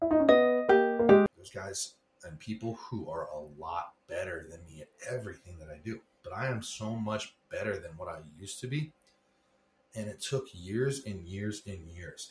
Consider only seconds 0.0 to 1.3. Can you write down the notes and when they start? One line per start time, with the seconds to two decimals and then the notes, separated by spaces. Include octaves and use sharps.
0.02 E4
0.11 D#4
0.20 C#4
0.29 B3 D#5
0.69 A#3 G4
0.99 A#3
1.09 G#3 G4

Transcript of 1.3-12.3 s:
There's guys and people who are a lot better than me at everything that I do. But I am so much better than what I used to be. And it took years and years and years.